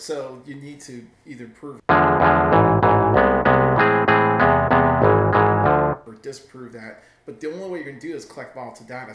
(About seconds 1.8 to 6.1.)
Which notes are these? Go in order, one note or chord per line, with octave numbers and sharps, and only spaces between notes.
E2 D3 F3 G#3
E2 D3 F3 G#3
A1 G#2 E3
A1 G#2 E3
C2 C3 G#3 B3
C2 C3 G#3 B3
A2 E3 G#3 C4 G#4
A2 E3 G#3 C4 G#4
E2 C3 G#3 B3
E2 C3 G#3 B3
G#1 G#2 E3 G#3
G#1 G#2 E3 G#3
D2 D3 F3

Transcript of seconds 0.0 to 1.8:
So you need to either prove